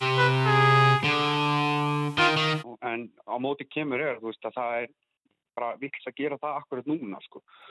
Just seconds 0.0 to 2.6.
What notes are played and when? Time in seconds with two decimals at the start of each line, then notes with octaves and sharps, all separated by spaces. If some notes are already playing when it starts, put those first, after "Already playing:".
Already playing: C3
0.18 B4
0.47 G#4
1.04 D3
2.18 D#3 F4
2.37 D#3